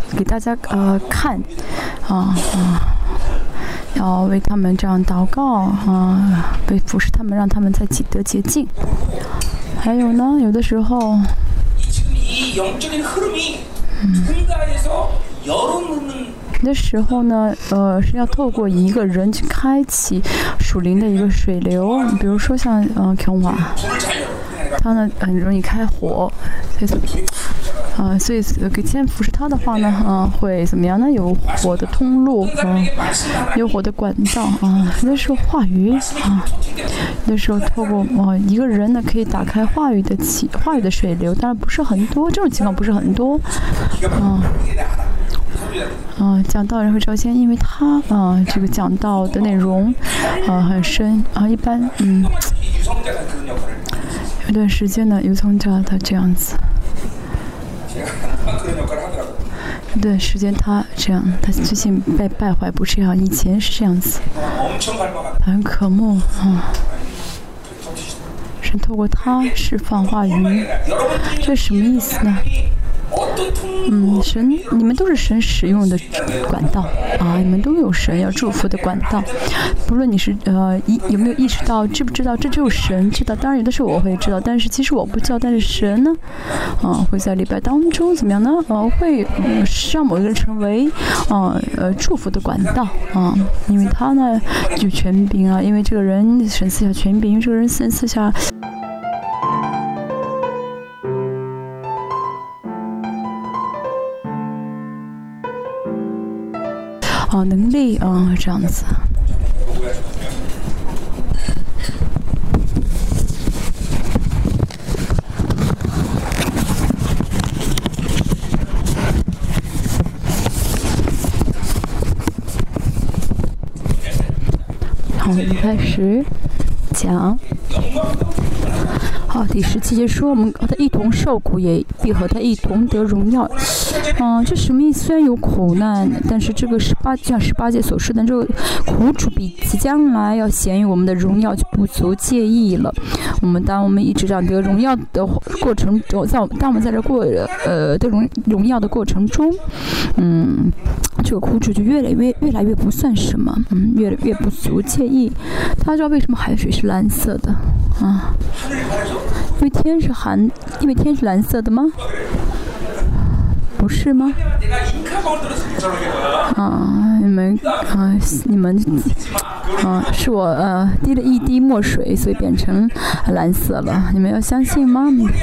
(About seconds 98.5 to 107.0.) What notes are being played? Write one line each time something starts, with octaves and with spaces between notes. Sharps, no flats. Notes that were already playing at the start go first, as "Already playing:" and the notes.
Already playing: A2 F3 A3
G5
E5
F5
G5
A5
B5
D3 F3 A3 C6
B5
G5
G5
D5
C5
C5
B4
C3 G3
A5
B5
C6
B5
A2 F3 A3
G5
B5
B5
C6
B5
D5
C5
D3 A3
B4
C5
A2 E3 G3
E5
D5